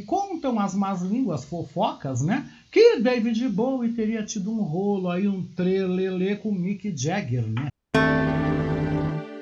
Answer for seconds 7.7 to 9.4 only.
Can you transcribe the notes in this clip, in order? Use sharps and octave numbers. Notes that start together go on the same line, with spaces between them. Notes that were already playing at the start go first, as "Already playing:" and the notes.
G1 E2 D#3 A3 C4 D4 G4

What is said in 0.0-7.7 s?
contam as más línguas fofocas, né? Que David Bowie teria tido um rolo aí, um trelelê com Mick Jagger, né?